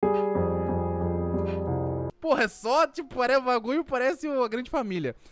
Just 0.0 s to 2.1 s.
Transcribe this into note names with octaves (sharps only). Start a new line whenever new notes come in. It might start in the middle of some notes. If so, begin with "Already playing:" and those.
G3 G#4
F2
F2
F2
G3
C2